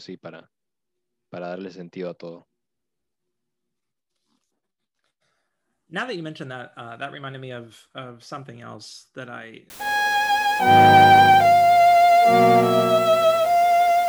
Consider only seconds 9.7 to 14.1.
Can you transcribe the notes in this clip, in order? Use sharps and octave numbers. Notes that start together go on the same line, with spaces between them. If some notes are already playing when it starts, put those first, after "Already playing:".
G#5
G#2 D#3 F#3 B3 G5
F5
B2 F#3 A#3
E5
F5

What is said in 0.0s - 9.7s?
así para, para darle sentido a todo. now that you mentioned that, uh, that reminded me of of something else that I